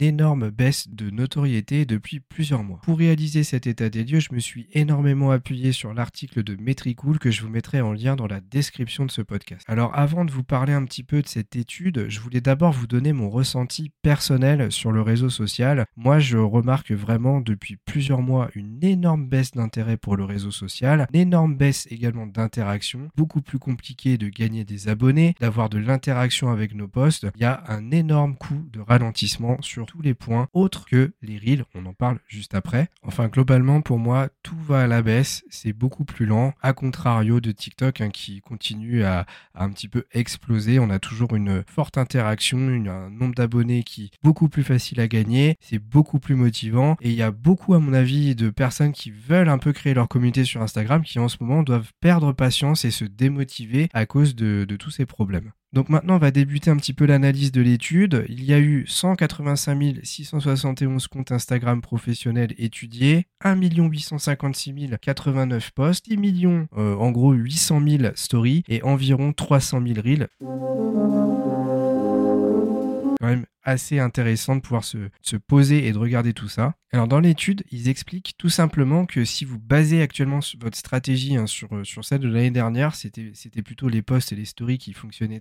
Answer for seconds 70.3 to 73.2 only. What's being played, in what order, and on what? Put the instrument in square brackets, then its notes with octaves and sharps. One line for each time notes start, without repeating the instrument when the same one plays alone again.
[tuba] C3 [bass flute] C4
[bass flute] C4
A3
[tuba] C#3 [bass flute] G#3
[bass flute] G#3
C4
[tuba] C3
G#2
[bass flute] A3
C4
C4
C#4